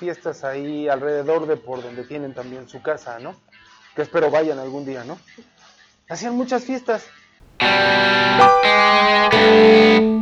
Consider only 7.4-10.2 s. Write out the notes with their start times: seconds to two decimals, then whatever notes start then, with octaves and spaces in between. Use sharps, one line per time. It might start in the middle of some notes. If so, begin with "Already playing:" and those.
7.62 B2 G3
8.39 B4 G5 D6
8.65 G#3
9.32 G2 A3 B3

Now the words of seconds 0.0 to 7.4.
fiestas ahí alrededor de por donde tienen también su casa, ¿no? Que espero vayan algún día, ¿no? Hacían muchas fiestas,